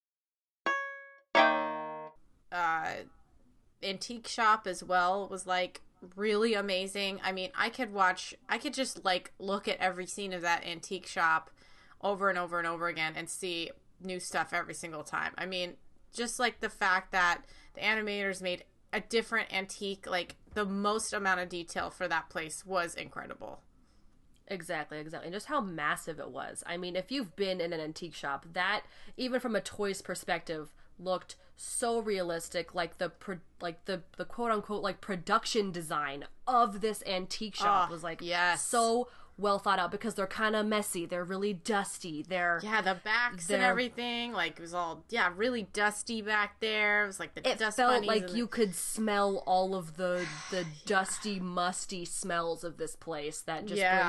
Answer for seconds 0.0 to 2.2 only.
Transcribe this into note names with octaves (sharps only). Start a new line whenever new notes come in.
C#5
D#3 A#3 C#5 E5 G5